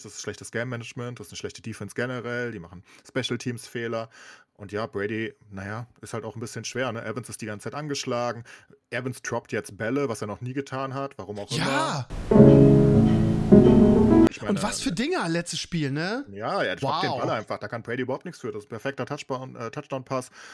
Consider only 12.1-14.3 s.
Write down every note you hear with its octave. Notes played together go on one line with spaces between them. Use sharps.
A3
D2 C#3 E3 G#3
A1 A2 E3
C#2 B2 G#3
A3
G#3
A3
B2 E4